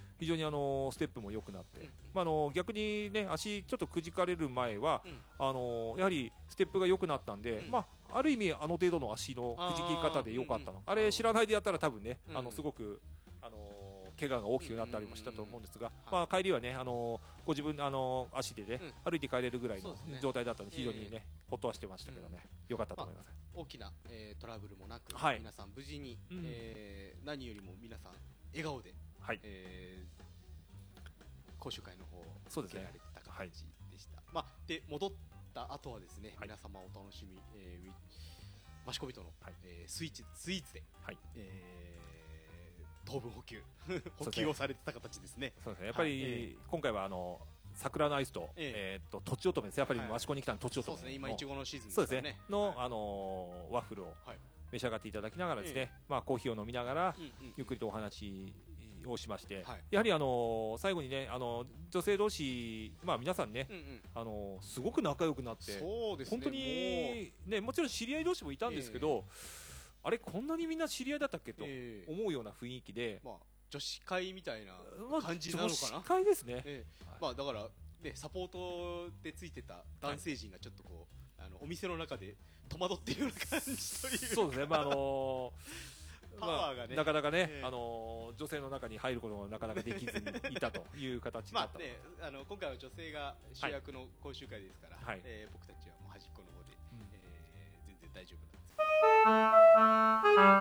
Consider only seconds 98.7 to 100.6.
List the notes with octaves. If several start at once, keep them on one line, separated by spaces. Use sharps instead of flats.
D#5
A4
A3
E5
A3
G#4
G3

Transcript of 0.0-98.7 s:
非常にあのステップも良くなって、うんまあ、あの逆にね足ちょっとくじかれる前は、うん。あのやはりステップが良くなったんで、うん。まあ、ある意味あの程度の足のくじき方で良かったの。あ,、あーれ知らないでやったら多分ね、うん。あのすごくあの怪我が大きくなったりもしたと思うんですが、んまあ、帰りはねあのご自分あの足でね、う歩いて帰れるぐらいの状態だったので非常にね、ほっとはしてましたけどね、良かったと思います。大きな、えートラブルもなく、はい。皆さん無事に、うん。えー何よりも皆さん笑顔で、はい。えー講習会の方を受けられてた形でした、まあ、で戻った後はですね、はい。皆様お楽しみ、えー、益子人の、はい。えースイーツスイーツで、はい。えー糖分補給ね。補給をされてた形ですね。そうですね。やっぱり、今回はあの桜のアイスと,、えー、ととちおとめですやっぱり益子に来たのとちおとめ、そうですね。今いちごのシーズンそうですね。の、あのワッフルを召し上がっていただきながらですね、まあコーヒーを飲みながら、ゆっくりとお話をしまして、はい、やはりあの最後にねあの女性同士まあ皆さんね、あのすごく仲良くなって、そうですね、本当にねもちろん知り合い同士もいたんですけど、えー、あれこんなにみんな知り合いだったっけ？と思うような雰囲気で、まあ、女子会みたいな感じなのかな、女子会ですね、えーはい、まあだからねサポートでついてた男性陣がちょっとこう、はい、あのお店の中で戸惑っているような感じという。そうですね。まああのーパワーがね、まあ、なかなかね、えー、あの女性の中に入ることがなかなかできずにいたという形だったまあね、あの今回は女性が主役の講習会ですから、はい、えー、僕たちはもう端っこの方で、うん、えー、全然大丈夫な